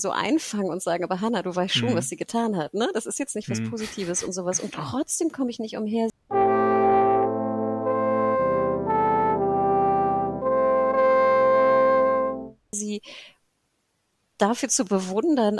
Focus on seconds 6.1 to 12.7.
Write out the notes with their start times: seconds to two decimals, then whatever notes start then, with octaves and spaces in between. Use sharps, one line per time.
6.31 A2 A3 C4 G4
7.85 C5
8.37 E2 C3 G3
8.87 A4
9.40 G4
10.42 C2 C3 A3 C4 C5
10.93 C5